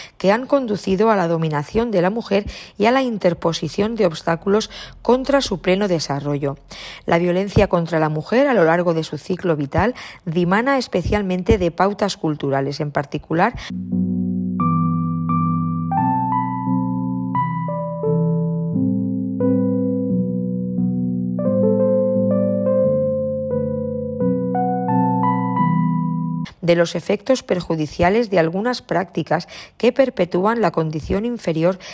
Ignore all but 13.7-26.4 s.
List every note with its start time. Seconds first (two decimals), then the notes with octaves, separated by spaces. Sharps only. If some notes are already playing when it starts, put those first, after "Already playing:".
Already playing: G2 F#3 B3
13.92 G2 F#3 B3
14.60 G2 E3 B3 D6
15.29 G2 E3 B3 D6
15.92 G5
15.97 C2 B2 F#3 C4 A5
16.32 B5
16.66 C2 B2 F#3 C4
17.35 E2 C3 E3 B5
17.68 D5
18.03 E2 C3 E3 A4
18.72 A2 G3 C4
19.40 A2 G3 C4 B4
20.09 E2 B2 F#3 B3
20.77 E2 B2 F#3 B3
21.39 D5
21.45 A2 G3 B3 C5
21.63 A4
21.80 C5
22.15 A2 G3 B3
22.31 D5
22.66 C5
22.83 F#2 D3 A3
23.51 F#2 D3 A3 B4
24.19 B2 F#3 C4 B4
24.55 F#5
24.88 B2 F#3 C4 A5
25.23 B5
25.56 C2 C3 E3 G3 B3 B5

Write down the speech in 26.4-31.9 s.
de los efectos perjudiciales de algunas prácticas que perpetúan la condición inferior